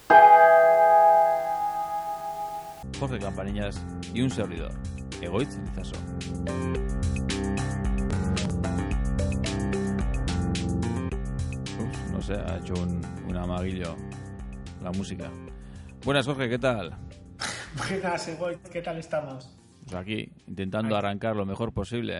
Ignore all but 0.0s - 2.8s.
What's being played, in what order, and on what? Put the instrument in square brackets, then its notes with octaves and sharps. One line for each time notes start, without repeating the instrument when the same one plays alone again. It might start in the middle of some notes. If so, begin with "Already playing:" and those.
[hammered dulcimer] E3 G#4 G5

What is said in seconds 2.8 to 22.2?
Jorge Campanillas y un servidor, Egoitz Lizaso. Uf, no sé, ha hecho un, un amaguillo la música. Buenas, Jorge, ¿qué tal? Buenas, Egoitz, ¿qué tal estamos? Pues aquí, intentando arrancar lo mejor posible